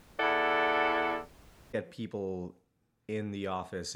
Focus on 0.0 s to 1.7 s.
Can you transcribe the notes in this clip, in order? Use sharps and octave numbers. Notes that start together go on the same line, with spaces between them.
E2 E4 A4 D5 F#5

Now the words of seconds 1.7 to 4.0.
at people in the office